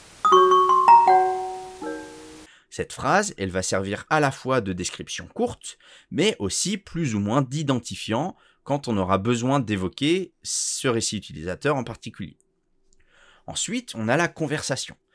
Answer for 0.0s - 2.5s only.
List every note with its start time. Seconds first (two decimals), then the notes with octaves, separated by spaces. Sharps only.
0.25 D#6
0.32 F#4 C#5 C#6
0.51 C#6
0.69 C6
0.88 A#5
1.06 F#4 C#5 F#5
1.82 D#4 A#4 C#5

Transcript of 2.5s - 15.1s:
Cette phrase, elle va servir à la fois de description courte, mais aussi plus ou moins d'identifiant quand on aura besoin d'évoquer ce récit utilisateur en particulier. Ensuite, on a la conversation.